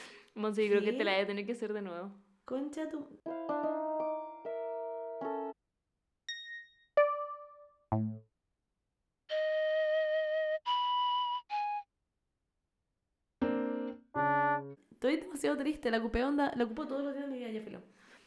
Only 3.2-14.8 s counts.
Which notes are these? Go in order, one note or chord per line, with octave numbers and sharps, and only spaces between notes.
E4 C5 F5
D4
D#4
D6
A#4 E5
C#4 A4
A#6
D5
A2
D#5
B5
G#5
A#3 C4 D4
C#3 D4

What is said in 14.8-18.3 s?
estoy demasiado triste, la ocupé onda, la ocupo todos los días de mi vida, ya filo.